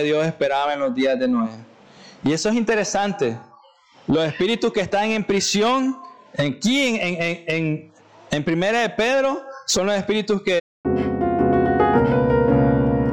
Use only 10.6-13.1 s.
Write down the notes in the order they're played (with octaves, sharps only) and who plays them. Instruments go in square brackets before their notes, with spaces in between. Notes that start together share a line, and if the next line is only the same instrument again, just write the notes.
[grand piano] F2 C#3 G#3 B3 F#4
F#4
F4
F2 C#3 G#3 B3 F#4
F#4
F#4
G#4
C#2 B2 A#3 C#4 A#4
B4
A#4
C#2 B2 A#3 C#4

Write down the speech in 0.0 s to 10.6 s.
Dios esperaba en los días de Noé. Y eso es interesante. Los espíritus que están en prisión, aquí en, en, en, en Primera de Pedro, son los espíritus que